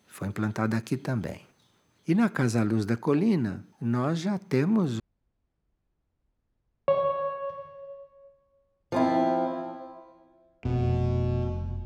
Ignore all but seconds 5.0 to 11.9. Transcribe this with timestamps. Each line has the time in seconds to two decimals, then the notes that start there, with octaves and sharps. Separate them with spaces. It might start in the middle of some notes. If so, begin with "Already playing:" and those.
6.88 C#5
8.92 F3 C4 E4
10.65 F1 B2